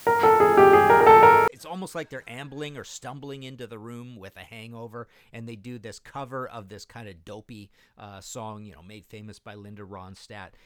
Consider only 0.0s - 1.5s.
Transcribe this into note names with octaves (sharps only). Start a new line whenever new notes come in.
A#4
A4
G#4
G4
G#4
A#4
A#4
A4
A#4